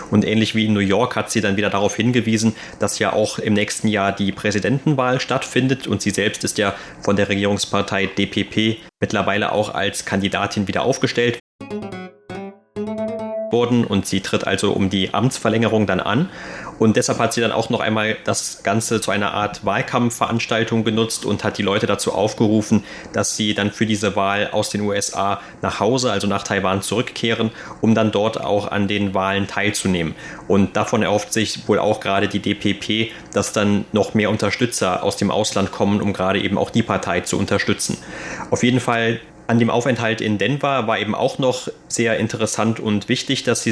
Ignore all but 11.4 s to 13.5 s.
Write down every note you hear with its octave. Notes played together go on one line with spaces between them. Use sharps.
C#4
G#3
G3
F#3
F#3
G3
G#3
A3
A3
A#3
A3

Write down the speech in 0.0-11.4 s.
Und ähnlich wie in New York hat sie dann wieder darauf hingewiesen, dass ja auch im nächsten Jahr die Präsidentenwahl stattfindet. Und sie selbst ist ja von der Regierungspartei DPP mittlerweile auch als Kandidatin wieder aufgestellt